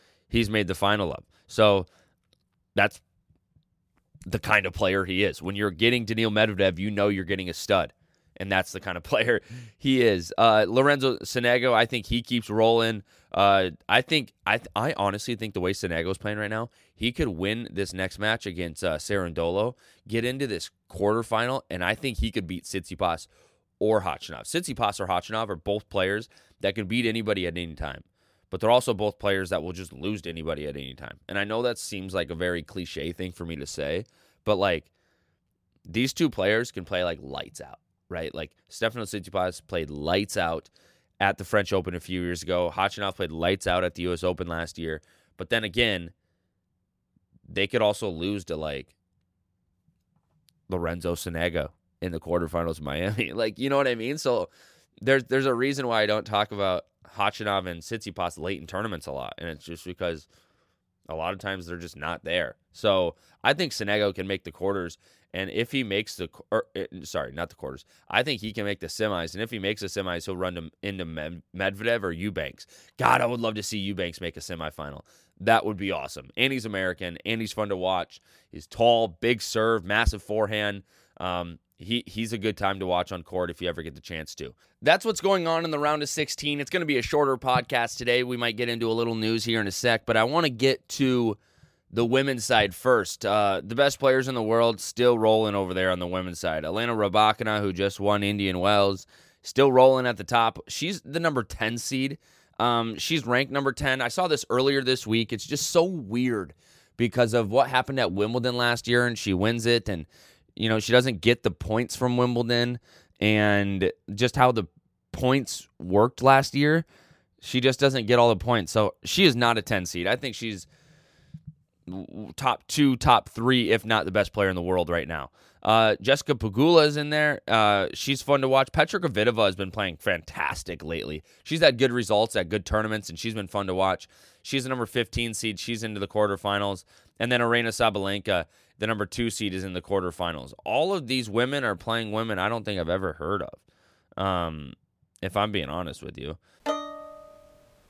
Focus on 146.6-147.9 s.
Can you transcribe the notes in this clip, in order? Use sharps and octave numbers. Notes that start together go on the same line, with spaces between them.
D4 D#5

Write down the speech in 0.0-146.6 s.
he's made the final of. So that's the kind of player he is. When you're getting Daniil Medvedev, you know you're getting a stud. And that's the kind of player he is. Uh, Lorenzo Sonego, I think he keeps rolling. Uh, I think I I honestly think the way Sonego's playing right now, he could win this next match against uh, Cerundolo, get into this quarterfinal, and I think he could beat Tsitsipas or Khachanov. Tsitsipas or Khachanov are both players that can beat anybody at any time but they're also both players that will just lose to anybody at any time. And I know that seems like a very cliche thing for me to say, but like these two players can play like lights out, right? Like Stefano Tsitsipas played lights out at the French Open a few years ago. Khachanov played lights out at the U.S. Open last year, but then again, they could also lose to like Lorenzo Sonego in the quarterfinals of Miami. Like, you know what I mean? So there's there's a reason why I don't talk about Khachanov and Tsitsipas late in tournaments a lot, and it's just because a lot of times they're just not there. So I think Sonego can make the quarters, and if he makes the or, eh, sorry, not the quarters, I think he can make the semis, and if he makes the semis, he'll run to, into Medvedev or Eubanks. God, I would love to see Eubanks make a semifinal. That would be awesome. And he's American, and he's fun to watch. He's tall, big serve, massive forehand. Um, he he's a good time to watch on court if you ever get the chance to. That's what's going on in the round of 16. It's going to be a shorter podcast today. We might get into a little news here in a sec, but I want to get to the women's side first. Uh, the best players in the world still rolling over there on the women's side. Elena Rybakina, who just won Indian Wells, still rolling at the top. She's the number 10 seed. Um, she's ranked number 10. I saw this earlier this week. It's just so weird because of what happened at Wimbledon last year, and she wins it, and you know, she doesn't get the points from Wimbledon and just how the points worked last year, she just doesn't get all the points. So she is not a 10 seed. I think she's top two, top three, if not the best player in the world right now. Uh, Jessica Pegula is in there. Uh, she's fun to watch. Petra Kvitova has been playing fantastic lately. She's had good results at good tournaments, and she's been fun to watch. She's the number 15 seed. She's into the quarterfinals. And then Aryna Sabalenka the number two seed is in the quarterfinals. All of these women are playing women I don't think I've ever heard of, um, if I'm being honest with you.